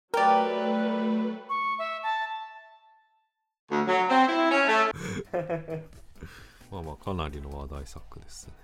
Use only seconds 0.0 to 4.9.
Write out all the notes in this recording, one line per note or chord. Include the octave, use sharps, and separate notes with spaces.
F#3 A3 G4 A#4 B4 D5 G5
C#6
E5
A5
D2
F#3
C4
E4
C#4
A3